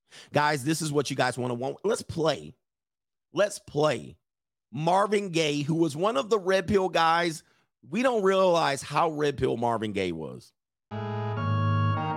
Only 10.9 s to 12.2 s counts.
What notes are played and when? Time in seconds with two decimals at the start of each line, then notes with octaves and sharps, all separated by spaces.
10.91 A2 G#3
11.37 G#2 D#3 A#3 C#5 F6
11.97 D#3 A#3 G5 A#5 C#6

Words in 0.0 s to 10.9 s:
Guys, this is what you guys want to want. Let's play. Let's play. Marvin Gaye, who was one of the red pill guys we don't realize how red pill Marvin Gaye was.